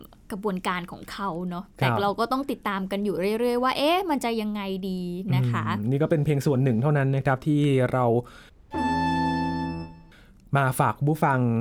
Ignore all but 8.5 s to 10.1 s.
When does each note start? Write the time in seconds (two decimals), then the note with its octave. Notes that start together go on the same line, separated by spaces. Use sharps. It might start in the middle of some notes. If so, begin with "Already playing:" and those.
8.74 E2 C4 A5 E7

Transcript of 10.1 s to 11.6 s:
มาฝากคุณผู้ฟัง